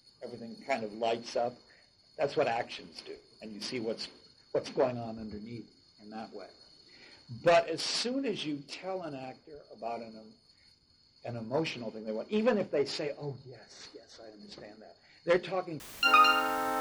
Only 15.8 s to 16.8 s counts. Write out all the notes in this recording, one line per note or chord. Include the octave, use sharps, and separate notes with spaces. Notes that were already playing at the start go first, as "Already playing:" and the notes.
C4 D#4 A4 F6
D#6
F6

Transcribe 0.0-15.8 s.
everything kind of lights up. That's what actions do, and you see what's what's going on underneath in that way. But as soon as you tell an actor about an an emotional thing they want, even if they say, "Oh yes, yes, I understand that," they're talking